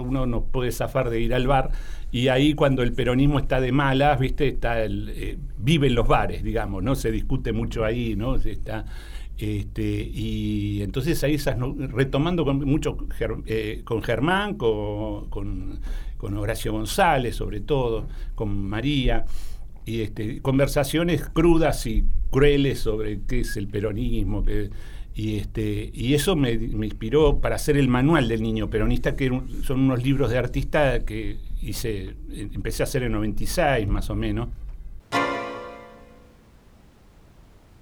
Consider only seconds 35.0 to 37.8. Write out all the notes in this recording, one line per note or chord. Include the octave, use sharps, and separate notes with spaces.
A3 C#4 F4 B4 C5 D5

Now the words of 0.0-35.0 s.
Uno no puede zafar de ir al bar y ahí cuando el peronismo está de malas, ¿viste? Está el, eh, vive en los bares, digamos, ¿no? Se discute mucho ahí, ¿no? Se Está, este, y entonces ahí esas, retomando con mucho eh, con Germán, con, con Horacio González, sobre todo, con María, y este, conversaciones crudas y crueles sobre qué es el peronismo, qué- y, este, y eso me, me inspiró para hacer el manual del niño peronista, que son unos libros de artista que hice, empecé a hacer en 96 más o menos,